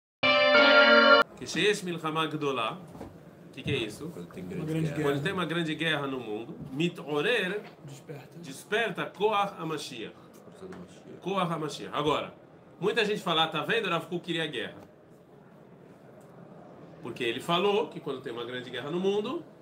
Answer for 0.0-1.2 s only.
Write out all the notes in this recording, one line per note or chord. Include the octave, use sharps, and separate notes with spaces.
C4 D5
A#3 C#4 F6 C#7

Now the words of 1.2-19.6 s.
Ksheyesh milchama gdolah. O que, que é isso? Quando tem, grande grande guerra. Guerra. Quando tem uma grande guerra no mundo, mitorer desperta, desperta Koah mashiach. Koach mashiach. Agora, muita gente fala, ah, tá vendo? Rav Kuk queria guerra. Porque ele falou que quando tem uma grande guerra no mundo,